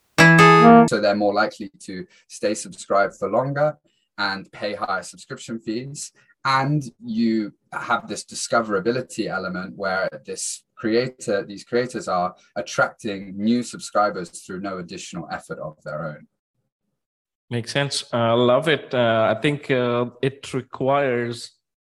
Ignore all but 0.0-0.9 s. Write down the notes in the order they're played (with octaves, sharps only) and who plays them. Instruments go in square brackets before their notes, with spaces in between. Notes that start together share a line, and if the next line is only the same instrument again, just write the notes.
[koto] E3 E4
[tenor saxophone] G#4 [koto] A4
[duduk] A#3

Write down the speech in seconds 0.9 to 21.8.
so they're more likely to stay subscribed for longer and pay higher subscription fees and you have this discoverability element where this creator these creators are attracting new subscribers through no additional effort of their own Makes sense. I uh, love it. Uh, I think uh, it requires